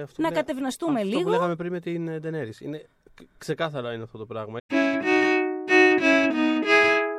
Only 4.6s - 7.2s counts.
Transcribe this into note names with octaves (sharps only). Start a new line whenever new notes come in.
C#4 E4
D#4 F#4
D#4 F#4
C#4 E4
B3 D#4
E4 G#4